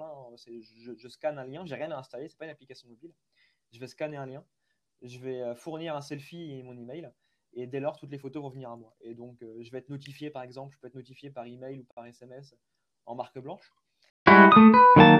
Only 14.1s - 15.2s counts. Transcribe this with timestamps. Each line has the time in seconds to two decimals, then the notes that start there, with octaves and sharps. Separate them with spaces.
14.27 G3 G#3 E4 F#4
14.52 A3 D#6
14.74 B4
14.96 D#3 F#3 A#3 A5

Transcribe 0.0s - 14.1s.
Hein. Je, scanne un lien, j'ai rien à installer, c'est pas une application mobile. Je vais scanner un lien, je vais euh, fournir un selfie et mon email, et dès lors toutes les photos vont venir à moi. Et donc euh, je vais être notifié, par exemple, je peux être notifié par email ou par SMS en marque blanche.